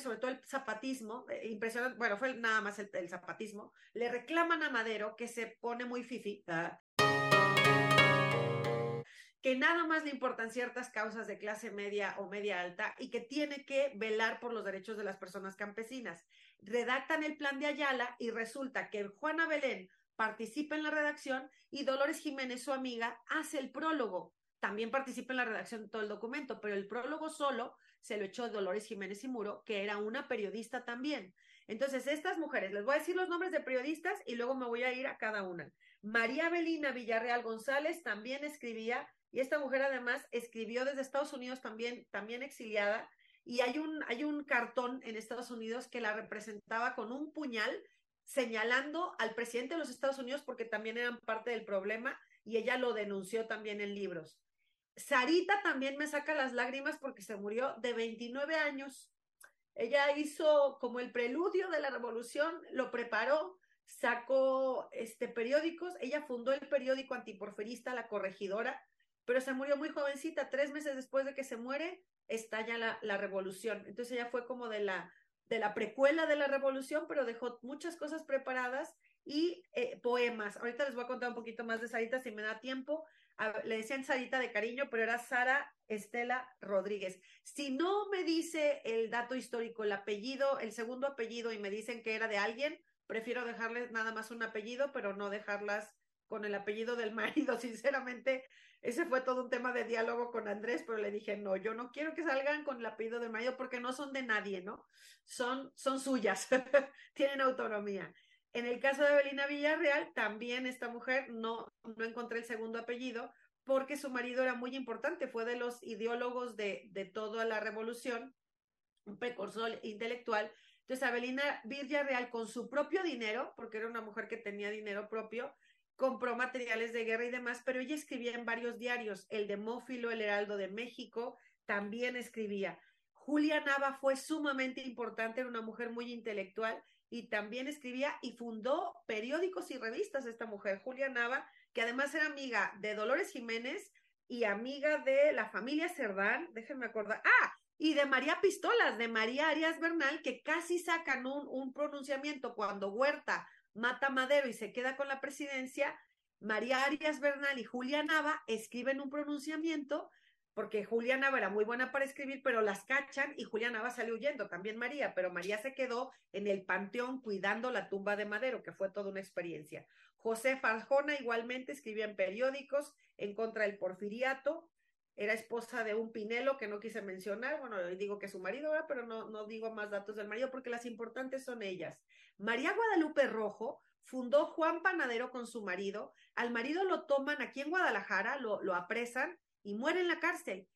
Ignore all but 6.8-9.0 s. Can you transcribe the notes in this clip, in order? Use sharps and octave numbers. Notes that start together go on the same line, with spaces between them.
C#3 D#5
G3 D#5
C#5
C#3 D#5
D#5
G3 C#5
A#2
A#2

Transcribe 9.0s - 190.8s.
que nada más le importan ciertas causas de clase media o media alta y que tiene que velar por los derechos de las personas campesinas. Redactan el plan de Ayala y resulta que Juana Belén participa en la redacción y Dolores Jiménez, su amiga, hace el prólogo. También participa en la redacción de todo el documento, pero el prólogo solo se lo echó Dolores Jiménez y Muro, que era una periodista también. Entonces, estas mujeres, les voy a decir los nombres de periodistas y luego me voy a ir a cada una. María Belina Villarreal González también escribía, y esta mujer además escribió desde Estados Unidos también, también exiliada, y hay un, hay un cartón en Estados Unidos que la representaba con un puñal señalando al presidente de los Estados Unidos porque también eran parte del problema y ella lo denunció también en libros. Sarita también me saca las lágrimas porque se murió de 29 años. Ella hizo como el preludio de la revolución, lo preparó, sacó este periódicos, ella fundó el periódico antiporferista La Corregidora, pero se murió muy jovencita, tres meses después de que se muere, estalla la, la revolución. Entonces ella fue como de la de la precuela de la revolución, pero dejó muchas cosas preparadas y eh, poemas. Ahorita les voy a contar un poquito más de Sarita si me da tiempo. Le decían Sarita de cariño, pero era Sara Estela Rodríguez. Si no me dice el dato histórico, el apellido, el segundo apellido y me dicen que era de alguien, prefiero dejarles nada más un apellido, pero no dejarlas con el apellido del marido. Sinceramente, ese fue todo un tema de diálogo con Andrés, pero le dije, no, yo no quiero que salgan con el apellido del marido porque no son de nadie, ¿no? Son, son suyas, tienen autonomía. En el caso de Evelina Villarreal, también esta mujer no, no encontré el segundo apellido porque su marido era muy importante, fue de los ideólogos de, de toda la revolución, un precursor intelectual. Entonces, Evelina Villarreal, con su propio dinero, porque era una mujer que tenía dinero propio, compró materiales de guerra y demás, pero ella escribía en varios diarios, el Demófilo, el Heraldo de México, también escribía. Julia Nava fue sumamente importante, era una mujer muy intelectual y también escribía y fundó periódicos y revistas esta mujer, Julia Nava, que además era amiga de Dolores Jiménez y amiga de la familia Cerdán, déjenme acordar, ah, y de María Pistolas, de María Arias Bernal, que casi sacan un, un pronunciamiento cuando Huerta mata Madero y se queda con la presidencia, María Arias Bernal y Julia Nava escriben un pronunciamiento porque Julia Nava era muy buena para escribir, pero las cachan y Julia Nava sale huyendo, también María, pero María se quedó en el panteón cuidando la tumba de Madero, que fue toda una experiencia. José Farjona igualmente escribía en periódicos en contra del porfiriato, era esposa de un Pinelo que no quise mencionar, bueno, digo que su marido era, pero no, no digo más datos del marido porque las importantes son ellas. María Guadalupe Rojo fundó Juan Panadero con su marido, al marido lo toman aquí en Guadalajara, lo, lo apresan y muere en la cárcel.